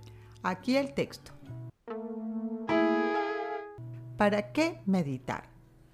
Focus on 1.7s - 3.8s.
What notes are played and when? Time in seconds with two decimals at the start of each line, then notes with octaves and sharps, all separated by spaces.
1.88 A3 A#3
2.69 E4 G#4
3.14 A4 F5 G#5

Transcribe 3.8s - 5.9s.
¿Para qué meditar?